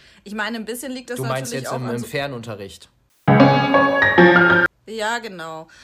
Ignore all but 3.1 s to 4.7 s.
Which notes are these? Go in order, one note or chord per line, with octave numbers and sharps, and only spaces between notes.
C#2
C#4
C#5
A#6
F3
F6
G6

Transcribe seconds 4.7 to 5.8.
Ja, genau.